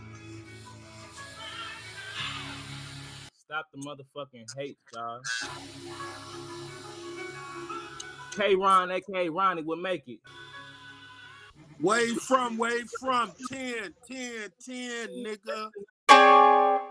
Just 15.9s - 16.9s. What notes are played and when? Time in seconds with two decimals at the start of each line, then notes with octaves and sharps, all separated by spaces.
16.09 C4 G#4 C#5 D5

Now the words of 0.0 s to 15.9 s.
Stop the motherfucking hate, y'all. K Ron, aka Ronnie, will make it. You from? You from? 10, 10, 10, nigga.